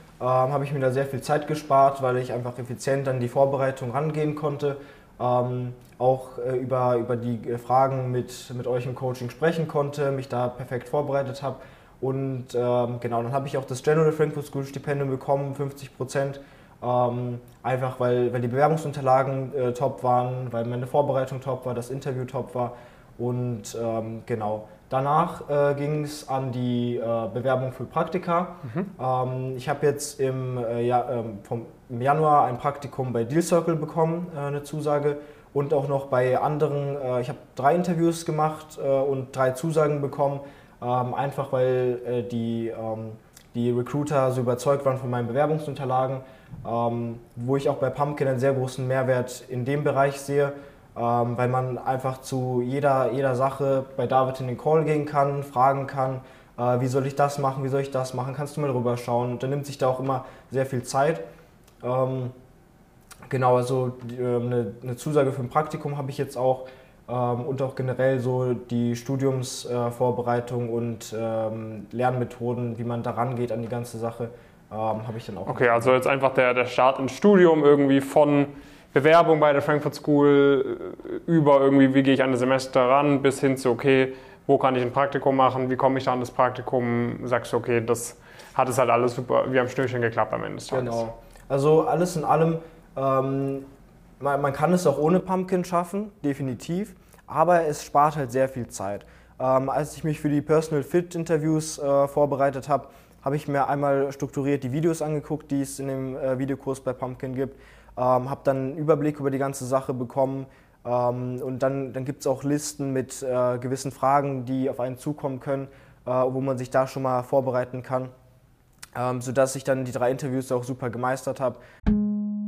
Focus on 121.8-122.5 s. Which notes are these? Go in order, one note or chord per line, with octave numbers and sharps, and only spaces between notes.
G#3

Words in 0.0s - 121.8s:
ähm, habe ich mir da sehr viel Zeit gespart, weil ich einfach effizient an die Vorbereitung rangehen konnte ähm, auch äh, über, über die äh, Fragen mit, mit euch im Coaching sprechen konnte, mich da perfekt vorbereitet habe. Und ähm, genau, dann habe ich auch das General Frankfurt School Stipendium bekommen, 50 Prozent. Ähm, einfach weil, weil die Bewerbungsunterlagen äh, top waren, weil meine Vorbereitung top war, das Interview top war. Und ähm, genau, danach äh, ging es an die äh, Bewerbung für Praktika. Mhm. Ähm, ich habe jetzt im, äh, ja, ähm, vom, im Januar ein Praktikum bei Deal Circle bekommen, äh, eine Zusage. Und auch noch bei anderen, äh, ich habe drei Interviews gemacht und drei Zusagen bekommen. Ähm, einfach weil die, ähm, die Recruiter so überzeugt waren von meinen Bewerbungsunterlagen wo ich auch bei Pumpkin einen sehr großen Mehrwert in dem Bereich sehe, ähm, weil man einfach zu jeder, jeder Sache bei David in den Call gehen kann, fragen kann, äh, wie soll ich das machen, wie soll ich das machen, kannst du mal drüber schauen. Und dann nimmt sich da auch immer sehr viel Zeit. Ähm, genau, also die, äh, eine, eine, Zusage für ein Praktikum habe ich jetzt auch ähm, und auch generell so die Studiumsvorbereitung äh, und ähm, Lernmethoden, wie man daran geht an die ganze Sache ähm, habe ich dann auch. Okay, also jetzt einfach der, der Start ins Studium irgendwie von Bewerbung bei der Frankfurt School äh, über irgendwie, wie gehe ich an das Semester ran, bis hin zu, okay, wo kann ich ein Praktikum machen, wie komme ich da an das Praktikum, sagst du, okay, das hat es halt alles super, wie am Schnürchen geklappt am Ende des Tages. Genau. Also alles in allem, ähm, man, man, kann es auch ohne Pumpkin schaffen, definitiv, aber es spart halt sehr viel Zeit. Ähm, als ich mich für die Personal Fit Interviews äh, vorbereitet habe, habe ich mir einmal strukturiert die Videos angeguckt, die es in dem äh, Videokurs bei Pumpkin gibt, ähm, habe dann einen Überblick über die ganze Sache bekommen ähm, und dann, dann gibt es auch Listen mit äh, gewissen Fragen, die auf einen zukommen können, äh, wo man sich da schon mal vorbereiten kann, ähm, sodass ich dann die drei Interviews auch super gemeistert habe.